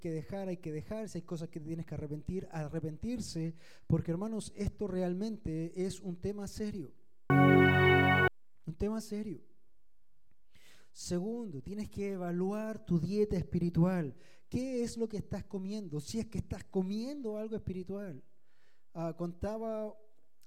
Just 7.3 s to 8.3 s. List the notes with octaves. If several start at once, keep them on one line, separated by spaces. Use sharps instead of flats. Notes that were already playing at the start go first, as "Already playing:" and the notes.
Already playing: F#2 C#3 F#4 F#5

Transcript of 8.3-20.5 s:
un tema serio. Segundo, tienes que evaluar tu dieta espiritual. ¿Qué es lo que estás comiendo? Si es que estás comiendo algo espiritual. Ah, contaba